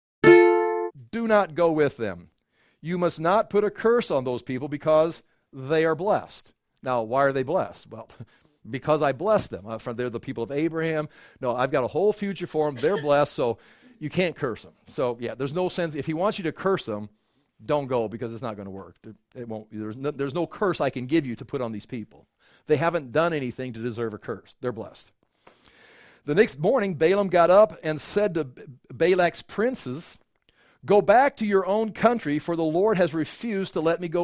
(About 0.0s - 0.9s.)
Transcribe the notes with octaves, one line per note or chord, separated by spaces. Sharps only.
F4 A4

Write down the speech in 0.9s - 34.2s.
Do not go with them. You must not put a curse on those people because they are blessed. Now, why are they blessed? Well, because I blessed them. Uh, they're the people of Abraham. No, I've got a whole future for them. They're blessed, so you can't curse them. So, yeah, there's no sense. If he wants you to curse them, don't go because it's not going to work. It won't, there's, no, there's no curse I can give you to put on these people. They haven't done anything to deserve a curse. They're blessed. The next morning, Balaam got up and said to Balak's princes, Go back to your own country, for the Lord has refused to let me go